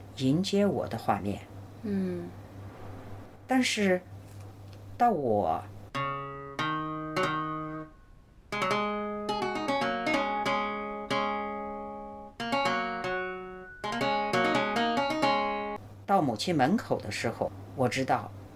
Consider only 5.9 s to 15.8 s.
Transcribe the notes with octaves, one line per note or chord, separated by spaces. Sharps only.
C#3
D#3
F#3
D#3
G#3
F#3
G#3
G#4
F#4
D#4
C#4
F#3 A#3
D#4
G#3 C#4
G#3 C#4
G#3 C#4
A#3
C#4
F#3 A#3
F#3
G#3
A#3
G#3 C#4
F#3 A#3
D#4
G#3 C#4
A#3 D#4
C#4
D#4
G#3 C#4